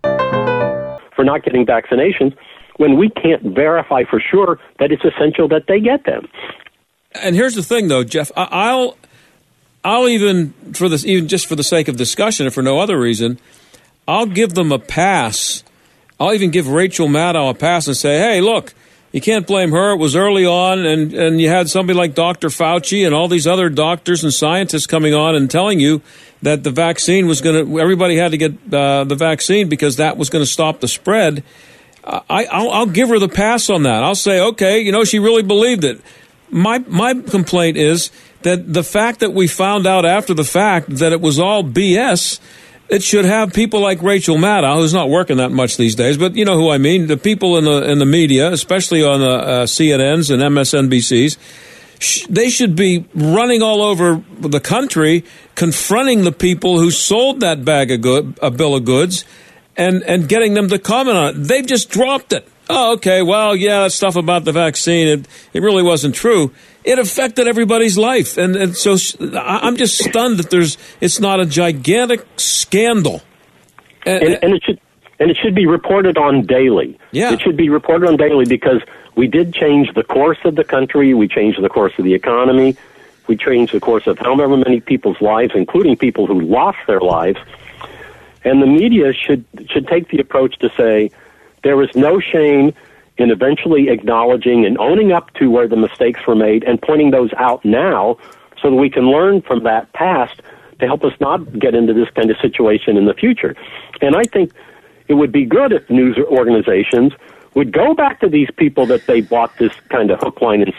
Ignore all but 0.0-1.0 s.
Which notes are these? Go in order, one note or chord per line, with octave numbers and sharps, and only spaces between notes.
C2 D5
C5
B2 G#3 C5
B4
C2 D5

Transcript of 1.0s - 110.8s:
for not getting vaccinations when we can't verify for sure that it's essential that they get them. And here's the thing, though, Jeff. I'll I'll even for this, even just for the sake of discussion, and for no other reason, I'll give them a pass. I'll even give Rachel Maddow a pass and say, "Hey, look, you can't blame her. It was early on, and and you had somebody like Dr. Fauci and all these other doctors and scientists coming on and telling you that the vaccine was going to. Everybody had to get uh, the vaccine because that was going to stop the spread." I, I'll, I'll give her the pass on that. I'll say, okay, you know, she really believed it. My my complaint is that the fact that we found out after the fact that it was all BS, it should have people like Rachel Maddow, who's not working that much these days, but you know who I mean, the people in the in the media, especially on the uh, CNNs and MSNBCs. sh- They should be running all over the country, confronting the people who sold that bag of good, a bill of goods, and and getting them to comment on it. They've just dropped it. Oh, okay. Well, yeah, stuff about the vaccine, it, it really wasn't true. It affected everybody's life, and, and so I'm just stunned that there's it's not a gigantic scandal. and, and it should and it should be reported on daily. Yeah. it should be reported on daily because we did change the course of the country. We changed the course of the economy. We changed the course of however many people's lives, including people who lost their lives. And the media should should take the approach to say there is no shame in eventually acknowledging and owning up to where the mistakes were made and pointing those out now so that we can learn from that past to help us not get into this kind of situation in the future. And I think it would be good if news organizations would go back to these people that they bought this kind of hook, line, and